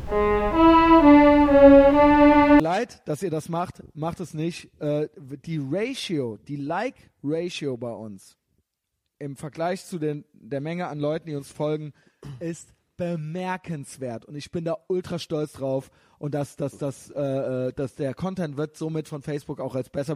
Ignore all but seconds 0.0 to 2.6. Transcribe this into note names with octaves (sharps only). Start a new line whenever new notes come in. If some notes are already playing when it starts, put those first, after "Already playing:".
G#3
E4
D4
C#4
D4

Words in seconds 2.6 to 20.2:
leid, dass ihr das macht. Macht es nicht. Äh, die Ratio, die Like-Ratio bei uns im Vergleich zu den, der Menge an Leuten, die uns folgen, ist bemerkenswert. Und ich bin da ultra stolz drauf. Und dass, dass, dass, äh, äh, dass der Content wird somit von Facebook auch als besser